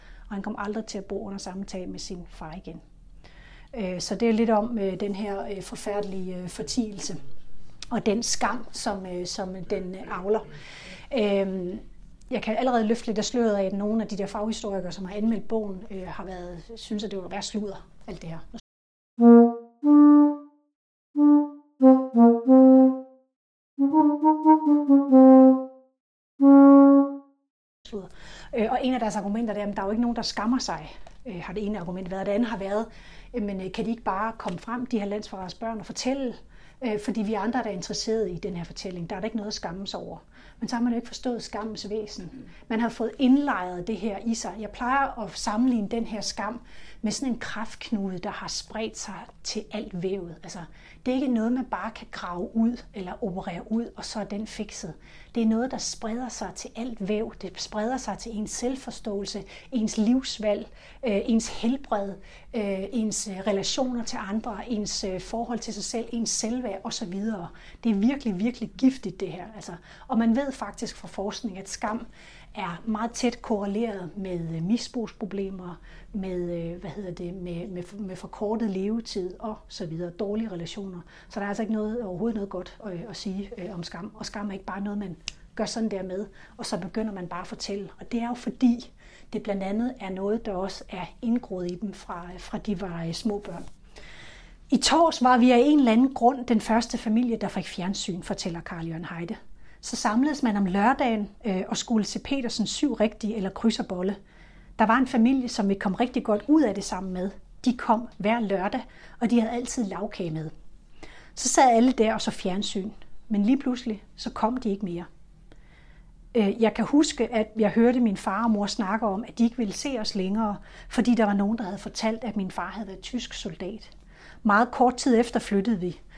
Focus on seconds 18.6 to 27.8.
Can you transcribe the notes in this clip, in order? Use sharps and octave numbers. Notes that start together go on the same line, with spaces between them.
A#3
D4
D4
C4
A#3
C4
C#4
D#4
D4
D#4
D#4
D4
C#4
C4
C#4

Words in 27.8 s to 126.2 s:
sludder. Og en af deres argumenter er, at der er jo ikke nogen, der skammer sig, Øh, har det ene argument været. Det andet har været, øh, men øh, kan de ikke bare komme frem, de her landsforræders børn, og fortælle, fordi vi andre, der er interesseret i den her fortælling, der er der ikke noget at skamme sig over. Men så har man jo ikke forstået skammens væsen. Man har fået indlejret det her i sig. Jeg plejer at sammenligne den her skam med sådan en kraftknude, der har spredt sig til alt vævet. Altså, det er ikke noget, man bare kan grave ud eller operere ud, og så er den fikset. Det er noget, der spreder sig til alt væv. Det spreder sig til ens selvforståelse, ens livsvalg, øh, ens helbred, øh, ens øh, relationer til andre, ens øh, forhold til sig selv, ens selvværd osv. Det er virkelig, virkelig giftigt det her. Altså, og man ved faktisk fra forskning, at skam er meget tæt korreleret med øh, misbrugsproblemer, med, øh, hvad hedder det, med, med, med forkortet levetid og så videre, dårlige relationer. Så der er altså ikke noget, overhovedet noget godt at, at sige om skam. Og skam er ikke bare noget, man gør sådan der med, og så begynder man bare at fortælle. Og det er jo fordi, det blandt andet er noget, der også er indgroet i dem fra, fra de var små børn. I tors var vi af en eller anden grund den første familie, der fik fjernsyn, fortæller Karl Jørgen Heide. Så samledes man om lørdagen øh, og skulle se Petersens syv rigtige eller krydserbolle. Der var en familie, som vi kom rigtig godt ud af det sammen med. De kom hver lørdag, og de havde altid lavkage med. Så sad alle der og så fjernsyn. Men lige pludselig, så kom de ikke mere. Øh, jeg kan huske, at jeg hørte min far og mor snakke om, at de ikke ville se os længere, fordi der var nogen, der havde fortalt, at min far havde været tysk soldat. Meget kort tid efter flyttede vi.